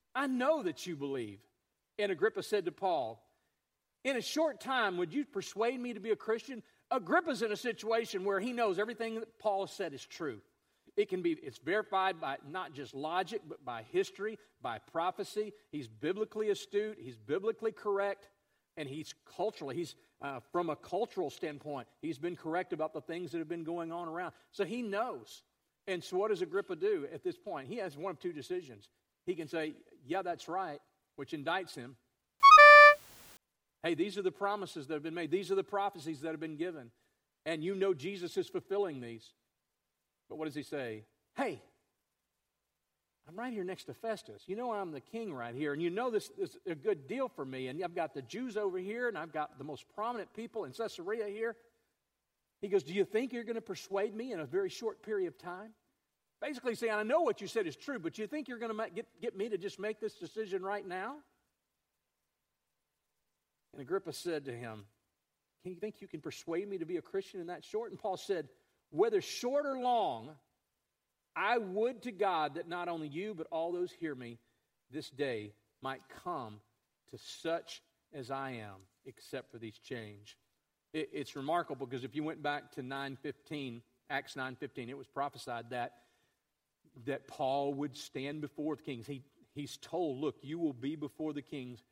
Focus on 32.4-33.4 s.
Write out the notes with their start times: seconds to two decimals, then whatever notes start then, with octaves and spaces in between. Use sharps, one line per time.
32.44 C#6
32.51 D#6
32.58 D5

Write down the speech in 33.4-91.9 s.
Hey, these are the promises that have been made, these are the prophecies that have been given. And you know Jesus is fulfilling these. But what does he say? Hey, I'm right here next to Festus. You know I'm the king right here, and you know this, is a good deal for me. And I've got the Jews over here, and I've got the most prominent people in Caesarea here. He goes, Do you think you're going to persuade me in a very short period of time? Basically saying, I know what you said is true, but you think you're going to get, get me to just make this decision right now? And Agrippa said to him, Can you think you can persuade me to be a Christian in that short? And Paul said, Whether short or long, I would to God that not only you, but all those hear me this day might come to such as I am, except for these change. It, it's remarkable because if you went back to 915, Acts 9.15, it was prophesied that, that Paul would stand before the kings. He, he's told, look, you will be before the kings.